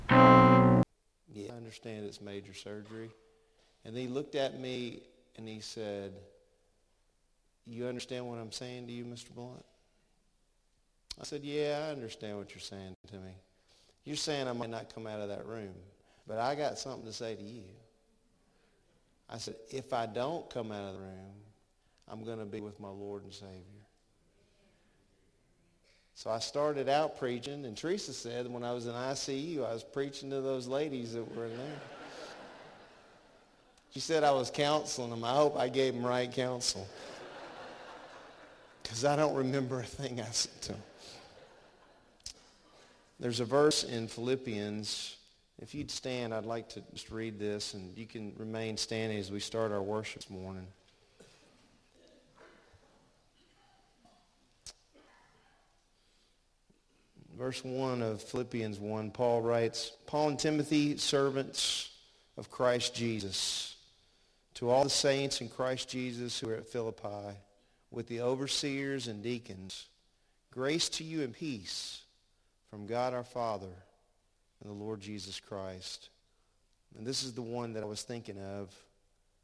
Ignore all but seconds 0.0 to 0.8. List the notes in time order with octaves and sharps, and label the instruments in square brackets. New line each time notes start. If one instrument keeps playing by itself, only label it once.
[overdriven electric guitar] B1 [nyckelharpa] C4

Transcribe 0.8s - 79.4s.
yeah, I understand it's major surgery. And he looked at me and he said, you understand what I'm saying to you, Mr. Blunt? I said, yeah, I understand what you're saying to me. You're saying I might not come out of that room, but I got something to say to you. I said, if I don't come out of the room, I'm going to be with my Lord and Savior. So I started out preaching, and Teresa said when I was in ICU, I was preaching to those ladies that were in there. She said I was counseling them. I hope I gave them right counsel. Because I don't remember a thing I said to them. There's a verse in Philippians. If you'd stand, I'd like to just read this, and you can remain standing as we start our worship this morning. Verse 1 of Philippians 1, Paul writes, Paul and Timothy, servants of Christ Jesus, to all the saints in Christ Jesus who are at Philippi, with the overseers and deacons, grace to you and peace from God our Father and the Lord Jesus Christ. And this is the one that I was thinking of.